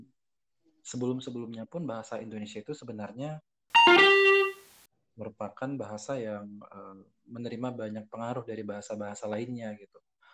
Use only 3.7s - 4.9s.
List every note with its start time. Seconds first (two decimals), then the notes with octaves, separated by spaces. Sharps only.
3.76 A#5
3.87 F4
3.98 G4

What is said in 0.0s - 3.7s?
Sebelum-sebelumnya pun bahasa Indonesia itu sebenarnya